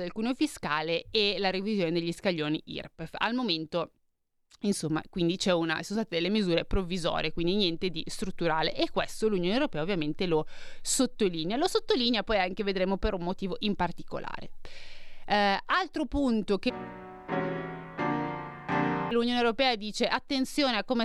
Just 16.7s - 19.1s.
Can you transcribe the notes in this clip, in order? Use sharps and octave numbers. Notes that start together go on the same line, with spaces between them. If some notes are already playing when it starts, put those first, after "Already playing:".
Already playing: B2 F#3 A#3 D4 F#4
C3 E3 G#3 C#4 F#4
F2 D3 F3 A#3 D4
F2 D3 G3 A#3 D4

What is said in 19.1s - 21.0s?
l'Unione Europea dice attenzione a come